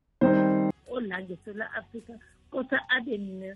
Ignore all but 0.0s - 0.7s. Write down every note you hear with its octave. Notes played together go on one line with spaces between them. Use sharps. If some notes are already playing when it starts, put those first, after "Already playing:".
D#3 G3 C4 D#4 C5